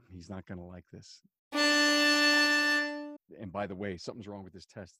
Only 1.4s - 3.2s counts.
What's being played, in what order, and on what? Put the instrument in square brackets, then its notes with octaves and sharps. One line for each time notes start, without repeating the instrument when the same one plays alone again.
[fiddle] D4 A5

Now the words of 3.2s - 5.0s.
and by the way, something's wrong with this test.